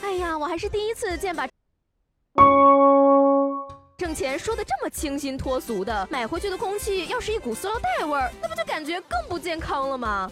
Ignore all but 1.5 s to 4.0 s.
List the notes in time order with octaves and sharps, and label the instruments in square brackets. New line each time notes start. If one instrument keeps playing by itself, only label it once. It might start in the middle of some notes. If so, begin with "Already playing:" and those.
[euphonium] C#4 [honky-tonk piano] C#6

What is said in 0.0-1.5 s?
哎呀，我还是第一次见把。